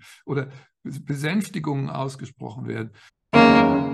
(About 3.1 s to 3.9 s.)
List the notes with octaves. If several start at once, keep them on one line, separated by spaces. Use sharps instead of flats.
F#1 E2 D#3 G#3 A#3 C#4
C#3